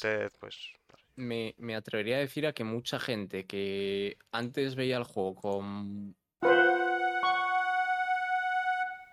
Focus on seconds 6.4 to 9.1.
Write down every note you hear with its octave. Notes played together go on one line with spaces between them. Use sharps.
F4 B4 C5 F#5
C#6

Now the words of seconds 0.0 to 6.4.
Uncharted, pues. Me, me atrevería a decir a que mucha gente que antes veía el juego con